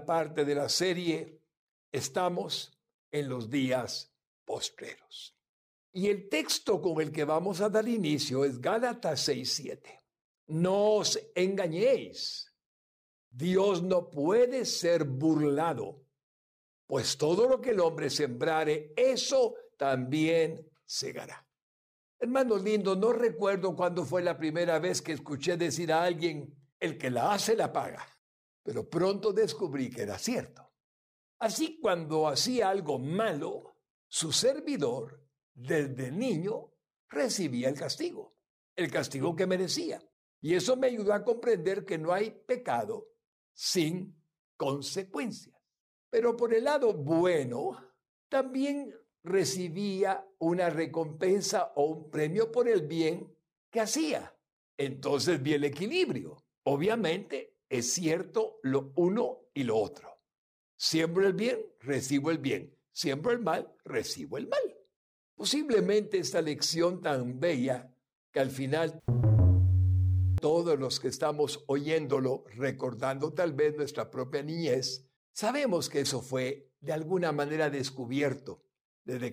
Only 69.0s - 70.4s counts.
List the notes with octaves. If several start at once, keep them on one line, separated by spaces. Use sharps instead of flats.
B2
A2
F#2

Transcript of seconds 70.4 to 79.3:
todos los que estamos oyéndolo, recordando tal vez nuestra propia niñez, sabemos que eso fue de alguna manera descubierto desde